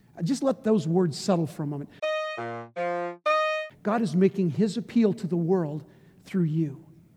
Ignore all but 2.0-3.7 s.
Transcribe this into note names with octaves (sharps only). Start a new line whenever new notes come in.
D#5
A#2
F3
D#5